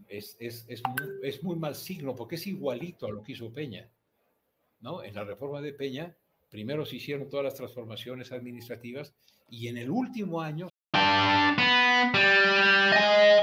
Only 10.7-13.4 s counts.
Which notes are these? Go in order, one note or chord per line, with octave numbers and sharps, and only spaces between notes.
D4 G5
B3
G3
D#5 G#5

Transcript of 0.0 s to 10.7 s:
es, es, muy, es, muy, mal signo porque es igualito a lo que hizo Peña. ¿no? En la reforma de Peña, primero se hicieron todas las transformaciones administrativas y en el último año